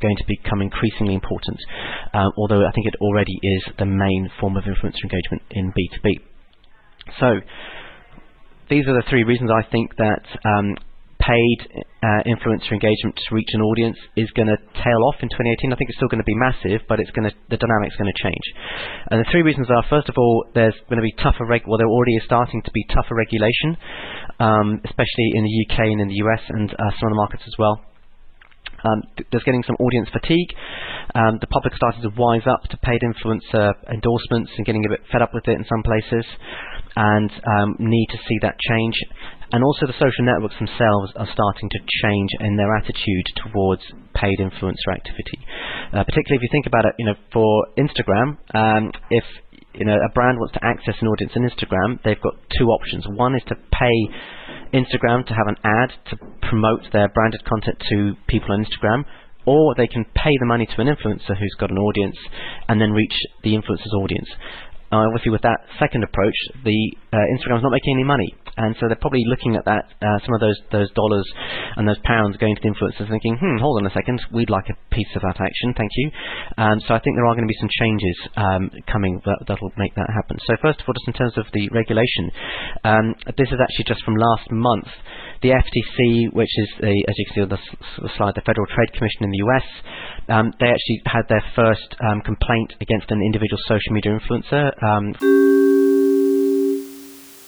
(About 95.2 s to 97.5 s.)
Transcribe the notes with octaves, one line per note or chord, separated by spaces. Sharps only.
C#4 G4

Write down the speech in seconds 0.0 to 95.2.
going to become increasingly important, um, although I think it already is the main form of influencer engagement in B2B. So, these are the three reasons I think that um, paid uh, influencer engagement to reach an audience is going to tail off in 2018. I think it's still going to be massive, but it's going the dynamic's going to change. And the three reasons are: first of all, there's going to be tougher reg- well, there already is starting to be tougher regulation, um, especially in the UK and in the US and uh, some other markets as well. Um, th- there's getting some audience fatigue. Um, the public starting to wise up to paid influencer endorsements and getting a bit fed up with it in some places, and um, need to see that change. And also, the social networks themselves are starting to change in their attitude towards paid influencer activity. Uh, particularly if you think about it, you know, for Instagram, um, if you know a brand wants to access an audience on Instagram, they've got two options. One is to pay Instagram to have an ad to promote their branded content to people on Instagram, or they can pay the money to an influencer who's got an audience and then reach the influencer's audience. Uh, obviously, with that second approach, the uh, Instagram's not making any money, and so they're probably looking at that uh, some of those those dollars and those pounds going to the influencers, thinking, hmm, hold on a second, we'd like a piece of that action, thank you. Um, so I think there are going to be some changes um, coming that that'll make that happen. So first of all, just in terms of the regulation, um, this is actually just from last month. The FTC, which is the, as you can see on the, the slide, the Federal Trade Commission in the US, um, they actually had their first um, complaint against an individual social media influencer um,